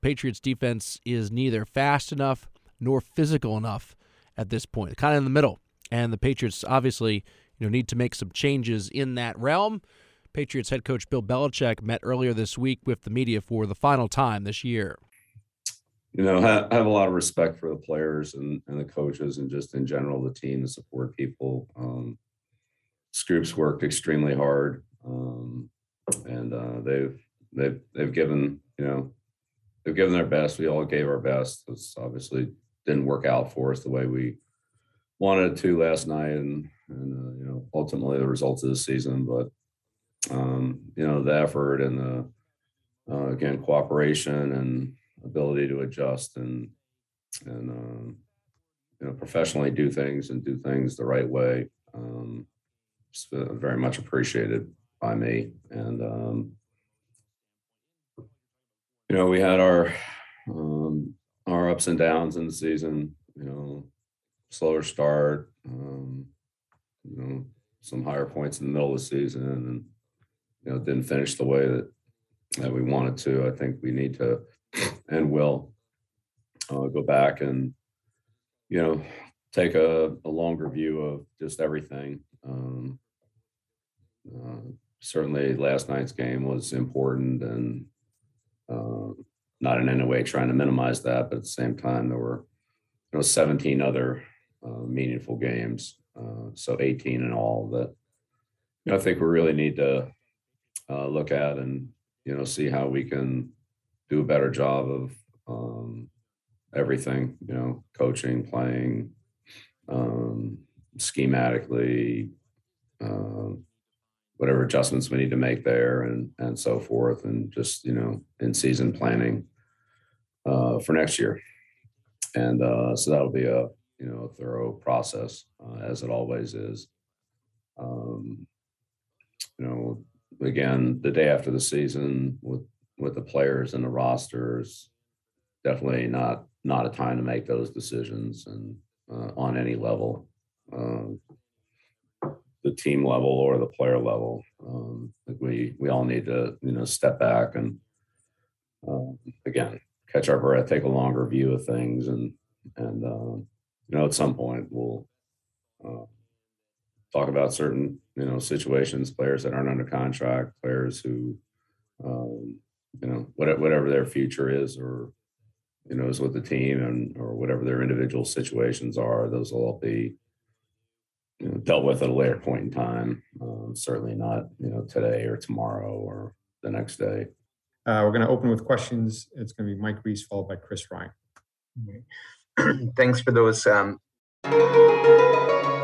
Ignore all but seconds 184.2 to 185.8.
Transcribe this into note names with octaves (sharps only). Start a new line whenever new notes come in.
F2 C#3 F#3
A#4
B4
A#4
G#4
F2 C#3 F#3 A#4
B4
D#5
C#5
C#3 C#5